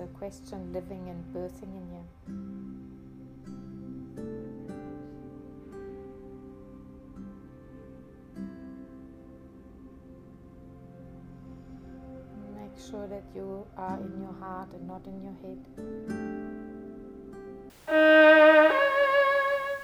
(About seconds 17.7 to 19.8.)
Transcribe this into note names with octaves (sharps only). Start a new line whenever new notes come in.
D#4
C#5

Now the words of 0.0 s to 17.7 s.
a question living and birthing in you? Sure that you are in your heart and not in your head.